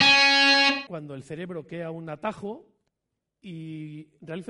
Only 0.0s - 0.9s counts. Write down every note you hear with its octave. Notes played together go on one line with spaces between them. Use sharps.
C#4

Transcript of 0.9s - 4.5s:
cuando el cerebro crea un atajo y realiza